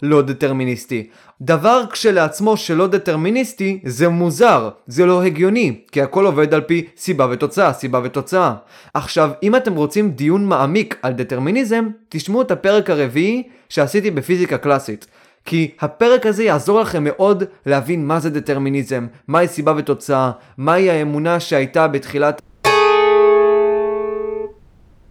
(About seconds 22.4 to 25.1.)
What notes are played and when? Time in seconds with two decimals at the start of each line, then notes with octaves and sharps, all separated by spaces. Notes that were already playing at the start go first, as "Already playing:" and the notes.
22.65 A3 G#4